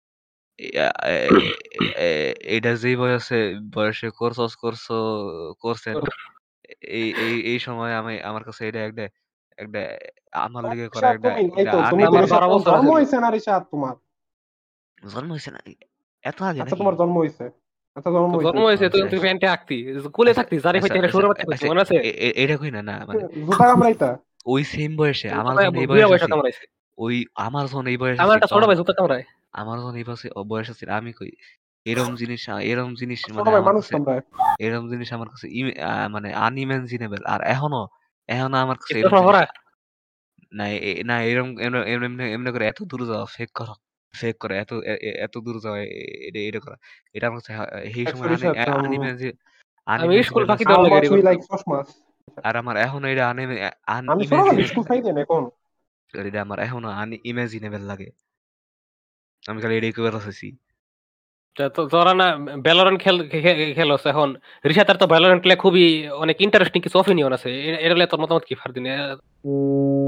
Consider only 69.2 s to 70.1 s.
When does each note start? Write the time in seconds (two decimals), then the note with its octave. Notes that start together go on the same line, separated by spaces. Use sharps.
69.45 C#3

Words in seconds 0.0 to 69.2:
এ- এ- এ- এইটা যেই বয়সে বয়সে করছস করছ করছেন এই এই এই সময় আমি আমার কাছে এটা একটা একটা আমার লিগে করা রিশাদ, একটা তুমি নাই তো তুমি আমার তো রিশাদ, বারো বছর জন্ম। হয়েছে না রিশাদ তোমার? জন্ম হয়েছে না এত আগে আচ্ছা নাকি? তোমার জন্ম হয়েছে আচ্ছা জন্ম তো হয়েছে। জন্ম হয়েছে তুই তুই প্যান্টে আঁকতি। কোলে থাকতি জারি হইতে শুরু করতে মনে আছে? এ- এ- এটা কই না না মানে জুতা কামড়াইতা। ওই সেম বয়সে আমার এই বয়সে কামড়াইছে। ওই আমার যখন এই বয়স আমার একটা ছোট ভাই জুতা কামড়ায়। আমার যখন এই বয়সে বয়স আছে আমি কই এরম জিনিস এরম জিনিস মানে এরম জিনিস আমার কাছে মানে আনইমাজিনেবল আর এখনও এখনও আমার কাছে? না না এরম এমন- এমন- এমনি এমনি করে এত দূর যাওয়া ফেক করা। ফেক করা এত এ- এ- এত দূর যাওয়া এ- এটা এটা করা। এটা আমার কাছে হা- এই সময় রিশাদ, আনিমে যে আমি স্কুল ফাঁকি দল দেওয়ার লাগে এডি we চশমাস আর আমার এখনও এটা আমি ছোটবেলায় আনইমাজিনেবল বিস্কুট খাই দেন এখন? এটা আমার এখনও আনইমাজিনেবল লাগে। আমি খালি এটাই তা তো- তোরা না ভ্যালোরেন্ট খেল খে- খেলস এখন। রিশাতার তো ভ্যালোরেন্ট খেলে খুবই অনেক ইন্টারেস্টিং কিছু অপিনিয়ন আছে। এটা তোর মতামত কি ফারদিন?